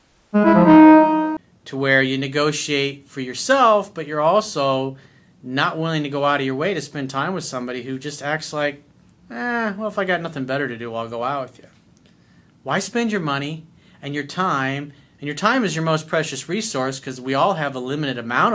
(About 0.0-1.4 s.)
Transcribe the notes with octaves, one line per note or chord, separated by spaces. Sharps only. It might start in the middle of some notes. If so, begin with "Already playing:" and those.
G#3
E4
F3
D#4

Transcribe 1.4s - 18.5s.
to where you negotiate for yourself, but you're also not willing to go out of your way to spend time with somebody who just acts like, eh, well, if I got nothing better to do, I'll go out with you. Why spend your money and your time? And your time is your most precious resource because we all have a limited amount